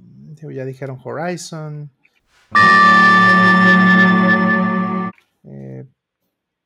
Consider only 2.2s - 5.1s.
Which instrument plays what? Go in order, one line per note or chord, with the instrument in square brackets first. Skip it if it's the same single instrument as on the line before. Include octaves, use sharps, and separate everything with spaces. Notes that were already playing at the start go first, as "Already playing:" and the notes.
[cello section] A2 F#3 [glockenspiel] D6 A#6 [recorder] A6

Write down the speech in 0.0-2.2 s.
Ya dijeron Horizon.